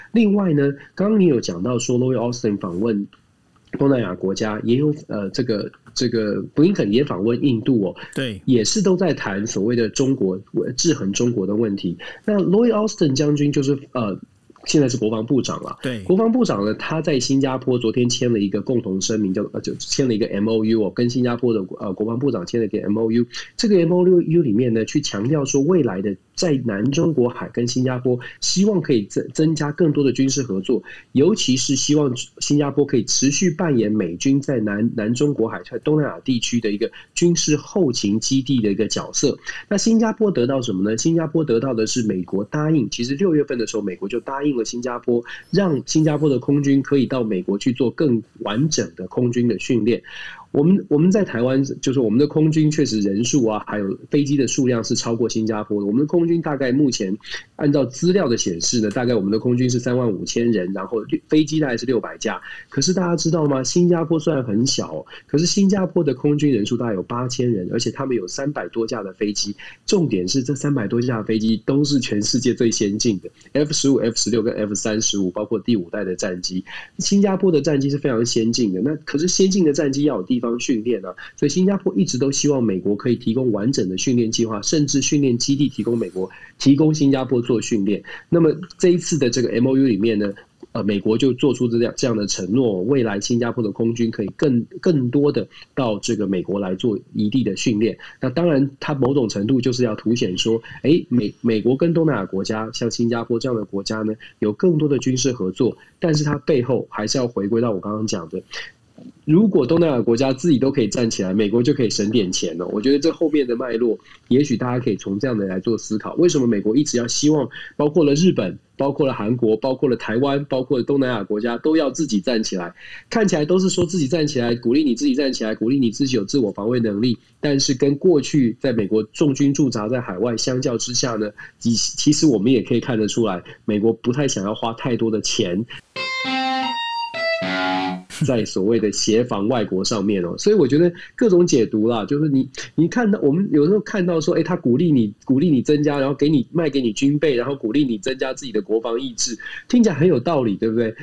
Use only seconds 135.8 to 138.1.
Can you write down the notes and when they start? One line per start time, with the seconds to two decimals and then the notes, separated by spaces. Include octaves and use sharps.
135.97 C5
136.25 C4
136.63 A#5
137.15 E5
137.42 F#2